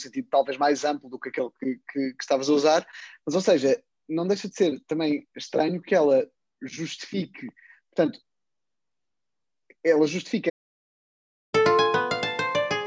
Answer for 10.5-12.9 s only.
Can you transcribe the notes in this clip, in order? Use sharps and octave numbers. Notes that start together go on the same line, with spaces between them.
A4
F4
G#5
B3
F5
A5
C5
D5
G#4